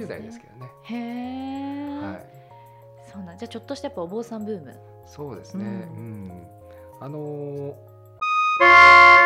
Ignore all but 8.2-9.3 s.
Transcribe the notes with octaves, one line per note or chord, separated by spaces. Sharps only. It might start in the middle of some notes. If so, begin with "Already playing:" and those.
D#6
F4 C#5 C6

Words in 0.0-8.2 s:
30代ですけどね、へえ、はい。そうなんじゃあちょっとしたやっぱお坊さんブーム。そうですね、ううん。あのー